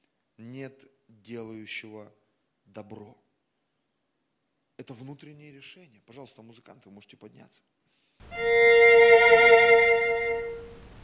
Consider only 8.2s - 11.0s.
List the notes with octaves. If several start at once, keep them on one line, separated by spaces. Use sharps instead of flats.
A#4 F5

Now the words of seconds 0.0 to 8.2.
нет делающего добро. Это внутреннее решение. Пожалуйста, музыканты, вы можете подняться.